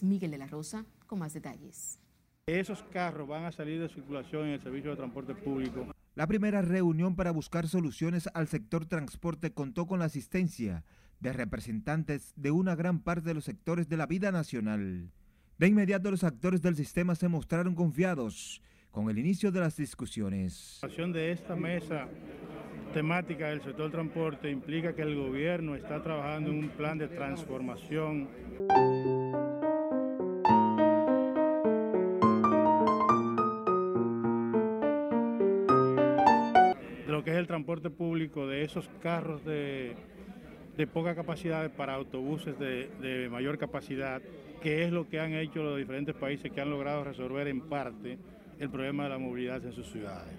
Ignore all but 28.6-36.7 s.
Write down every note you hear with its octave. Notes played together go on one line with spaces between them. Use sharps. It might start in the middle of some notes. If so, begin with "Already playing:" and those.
Already playing: G3
G5
C3 A5
C3
D4
D#4
C4
F#3
A5
A2 A#5
D#4
C4
D#4
A3
F#3
A2 C6
D6
D#4
A#5
A3
C6
C6
A#2 D6
A3 D#6
F#3 D#6
A#2
A#2
A3
D4
A#3
G3
C3 D#6
D4
G5
A#3 A5
F#3 F#5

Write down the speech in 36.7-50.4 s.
de lo que es el transporte público, de esos carros de, poca capacidad para autobuses de, de mayor capacidad, que es lo que han hecho los diferentes países que han logrado resolver en parte el problema de la movilidad en sus ciudades.